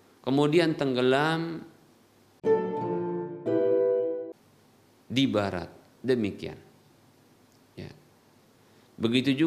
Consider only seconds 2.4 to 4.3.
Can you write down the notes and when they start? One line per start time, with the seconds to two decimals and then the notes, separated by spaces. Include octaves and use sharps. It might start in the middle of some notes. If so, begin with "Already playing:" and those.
2.43 F#3 D4 A4
2.77 D3 F3
3.46 E4 G4 B4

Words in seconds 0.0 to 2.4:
kemudian tenggelam